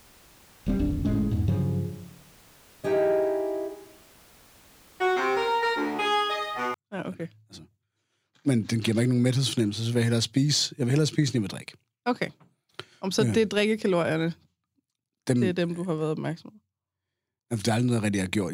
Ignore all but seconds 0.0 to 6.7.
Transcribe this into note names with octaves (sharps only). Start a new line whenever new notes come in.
E1 G3 C4
D1 G#1 F2 D4
G1 A2 G#3 C#4
E2 G#2
G2 C#3 F3 F#3
D#4 E4 G4 G#4 D#5
F#4
C3
A#4
A#4
D2
G#4
D#5
B2